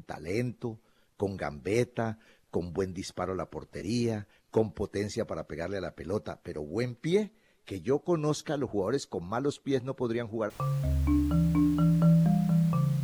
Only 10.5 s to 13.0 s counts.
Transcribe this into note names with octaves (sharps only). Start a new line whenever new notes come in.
C#3
D2
D4
E3
D4
E3
E3
G3
E3
C#3